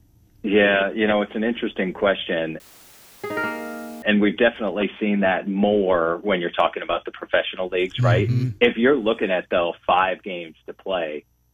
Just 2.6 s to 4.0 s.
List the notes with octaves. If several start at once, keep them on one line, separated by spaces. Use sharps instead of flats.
G#4
D#4
A#4
A#3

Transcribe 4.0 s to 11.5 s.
And we've definitely seen that more when you're talking about the professional leagues, right? Mm-hmm. If you're looking at, though, five games to play,